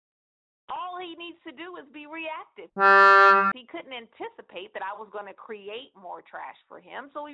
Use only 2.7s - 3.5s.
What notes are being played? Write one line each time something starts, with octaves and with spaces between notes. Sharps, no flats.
G3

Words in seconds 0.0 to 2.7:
He needs to do is be reactive.